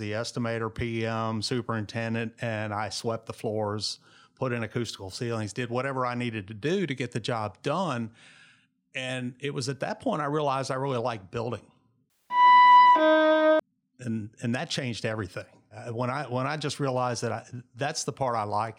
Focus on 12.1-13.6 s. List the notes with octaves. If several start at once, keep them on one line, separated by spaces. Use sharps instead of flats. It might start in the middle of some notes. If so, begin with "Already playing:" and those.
B5
D#4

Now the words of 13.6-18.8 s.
and and that changed everything. Uh, when I when I just realized that I, that's the part I like.